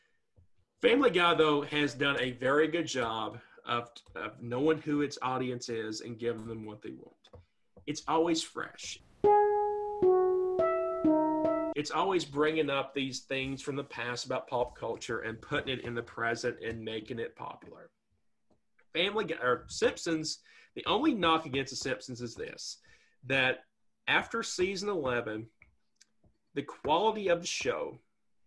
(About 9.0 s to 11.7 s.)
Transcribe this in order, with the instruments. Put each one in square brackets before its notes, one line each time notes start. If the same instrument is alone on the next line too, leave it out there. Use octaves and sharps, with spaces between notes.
[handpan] G#4
F#4
E5
D#4
E5